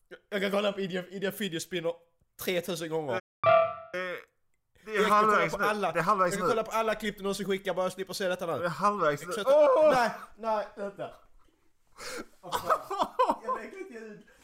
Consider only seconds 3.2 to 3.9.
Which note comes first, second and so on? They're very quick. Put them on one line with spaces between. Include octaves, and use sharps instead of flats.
D6 E5 F5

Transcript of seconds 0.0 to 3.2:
jag, kan kolla på Idiot, Idiot Fidget Spinner 3000 gånger.